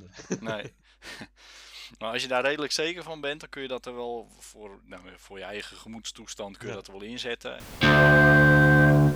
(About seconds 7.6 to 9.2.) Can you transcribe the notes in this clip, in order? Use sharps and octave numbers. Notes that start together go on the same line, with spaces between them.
D2 C5